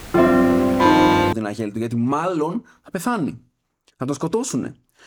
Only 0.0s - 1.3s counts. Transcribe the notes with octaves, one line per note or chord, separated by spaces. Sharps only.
G2 G3 C4 F4 E5
D#3 F3 B5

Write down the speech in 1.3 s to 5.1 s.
την αγέλη του, γιατί μάλλον θα πεθάνει. Θα τον σκοτώσουν.